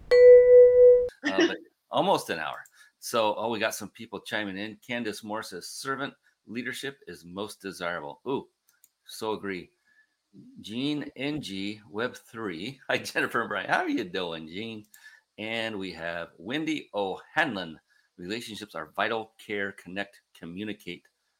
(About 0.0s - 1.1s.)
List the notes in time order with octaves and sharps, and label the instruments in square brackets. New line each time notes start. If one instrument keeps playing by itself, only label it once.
[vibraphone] B4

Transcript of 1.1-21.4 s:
Uh, but almost an hour. So, oh, we got some people chiming in. Candice Moore says, "Servant leadership is most desirable." Ooh, so agree. Gene NG Web three. Hi Jennifer and Brian. How are you doing, Gene? And we have Wendy O'Hanlon. Relationships are vital, care, connect, communicate,